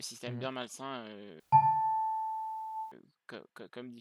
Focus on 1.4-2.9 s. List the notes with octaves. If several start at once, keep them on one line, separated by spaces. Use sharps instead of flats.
A5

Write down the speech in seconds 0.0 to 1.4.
système mmh. bien malsain,